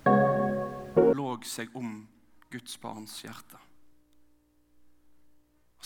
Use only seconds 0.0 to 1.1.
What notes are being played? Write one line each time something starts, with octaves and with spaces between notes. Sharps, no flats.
C#3 G#3 B3 F#4 C#5
E3 A#3 C#4 F#4 A#4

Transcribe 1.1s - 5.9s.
lå seg om Guds barns hjerte. Og